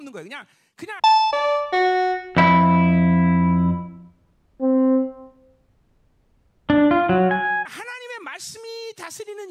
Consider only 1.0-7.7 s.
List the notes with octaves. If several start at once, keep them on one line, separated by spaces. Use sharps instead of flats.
A5
D5
F#4
F2 E4
C4
D4
F4
F#3
G#5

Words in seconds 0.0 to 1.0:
없는 거예요. 그냥, 그냥